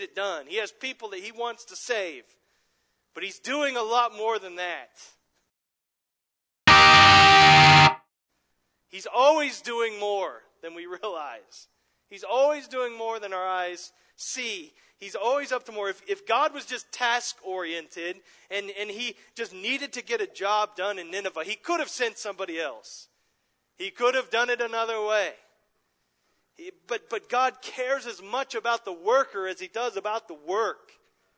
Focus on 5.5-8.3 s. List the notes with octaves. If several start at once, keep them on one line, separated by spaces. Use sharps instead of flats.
D#4 G4